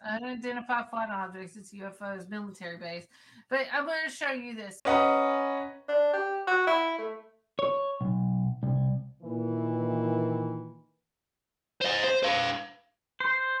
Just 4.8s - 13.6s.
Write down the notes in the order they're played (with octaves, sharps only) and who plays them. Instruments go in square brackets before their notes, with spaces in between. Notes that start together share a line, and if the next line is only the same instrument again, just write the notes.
[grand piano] C#4 B4 D#5 F#5 A#5
[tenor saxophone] D4
G4
F#4
E4
A3
[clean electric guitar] C#5
B1
C2
[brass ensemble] A#2 D#3 E3
[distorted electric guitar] C5 D#5
C5
B4 F5
[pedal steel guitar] C5